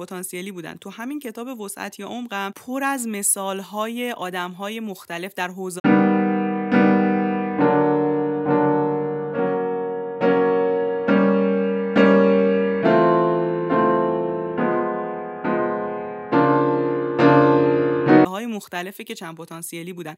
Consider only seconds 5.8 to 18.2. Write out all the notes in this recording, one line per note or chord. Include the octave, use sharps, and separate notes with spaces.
D#3 G3 B3
D#3 G3 B3
D3 F#3 A#3 D4
D3 F#3 A#3 D4
F#3 A#3 C#4
F#3 A#3 C#4
G3 A#3 C#4
G3 A#3 C#4
E3 A3 C4 F4
E3 A3 C4 F4
F3 G#3 B3
F3 G#3 B3
C#3 F3 A#3 D4 F4
C#3 F3 A#3 D4 F4
D#3 F#3 B3 D#4 F#4